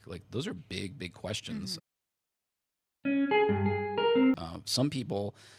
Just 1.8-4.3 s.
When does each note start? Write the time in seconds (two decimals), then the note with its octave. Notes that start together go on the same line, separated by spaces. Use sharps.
3.05 C#4
3.31 G#4
3.49 G2
3.66 G#4
3.98 A#4
4.15 C4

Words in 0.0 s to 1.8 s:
Like, those are big, big questions.